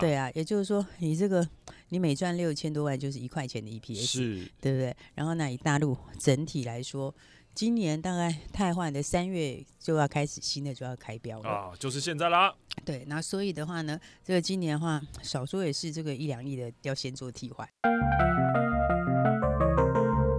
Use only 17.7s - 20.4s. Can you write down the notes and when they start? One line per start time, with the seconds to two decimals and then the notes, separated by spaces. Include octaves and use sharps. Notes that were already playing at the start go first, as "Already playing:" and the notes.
17.84 A#3 F5 G5
18.02 C#2
18.12 G5
18.19 F3 E5 F#5
18.38 C3
18.49 E5
18.55 A#3 D#5 F5
18.72 C#2
18.89 F3 D#5 F5
19.07 C3
19.25 A3 E5 F#5
19.42 C#2 C5 D5
19.60 E3 C#5 D#5
19.77 C3 A#4 C5
19.95 A3 A#4 C5
20.13 C#2